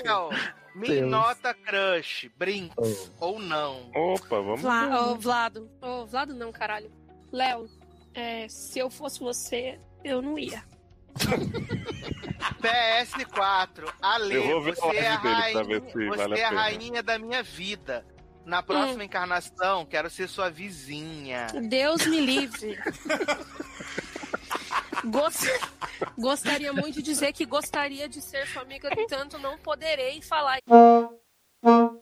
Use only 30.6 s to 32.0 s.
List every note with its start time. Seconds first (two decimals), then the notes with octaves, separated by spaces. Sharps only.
30.71 A#3
31.66 A#3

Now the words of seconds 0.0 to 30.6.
Léo, me Deus. nota crush. Brinco Oh. ou não. Opa, vamos Vla... Ô, Vlado. Ô, Vlado não, caralho. Léo, é, se eu fosse você, eu não ia. PS4. Ale, Eu vou ver a você é a rainha, você vale a é a pena. rainha da minha vida. Na próxima encarnação, quero ser sua vizinha. Deus me livre. Gost... Gostaria muito de dizer que gostaria de ser sua amiga, no entanto, não poderei falar